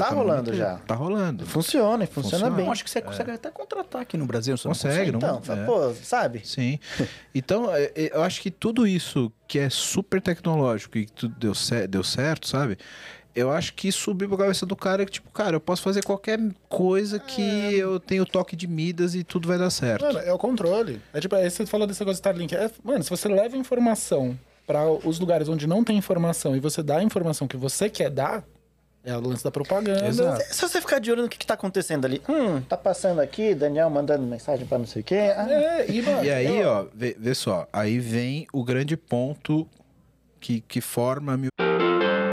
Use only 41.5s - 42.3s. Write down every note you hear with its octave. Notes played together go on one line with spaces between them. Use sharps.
F3 G4 A#4
F4 A4
G2 A4 C5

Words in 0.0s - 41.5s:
Tá mundo rolando inteiro. já. Tá rolando. funciona, funciona, Funciona. bem. Eu acho que você consegue até contratar aqui no Brasil. você não Consegue, não? Então, é. pô, sabe? Sim. Então, é, é, eu acho que tudo isso que é super tecnológico e que tudo deu, cer- deu certo, sabe? Eu acho que subiu pra cabeça do cara que, tipo, cara, eu posso fazer qualquer coisa que eu tenho toque de Midas e tudo vai dar certo. Mano, é o controle. É tipo, aí você falou desse negócio de Starlink. É, mano, se você leva informação para os lugares onde não tem informação e você dá a informação que você quer dar, é o lance da propaganda. Exato. Se você ficar de olho no que, que tá acontecendo ali, hum, tá passando aqui, Daniel mandando mensagem pra não sei o quê. Ah, É, e, mano, E aí, eu- ó, vê, vê só, aí vem o grande ponto que, que forma a minha